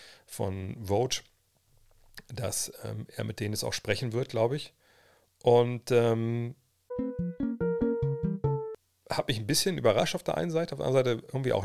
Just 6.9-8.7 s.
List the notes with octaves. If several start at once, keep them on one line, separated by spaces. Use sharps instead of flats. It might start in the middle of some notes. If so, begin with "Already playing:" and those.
Already playing: B4
A3 C4
F3
A#3 C#4
F3 A#4
A#3 C#4 A#4
C#3
E3 G3
C#3 A4